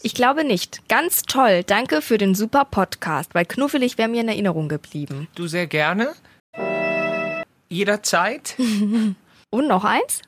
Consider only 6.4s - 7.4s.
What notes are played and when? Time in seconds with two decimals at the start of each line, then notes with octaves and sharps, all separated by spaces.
6.58 D#3 F#3 G3 A#3 E5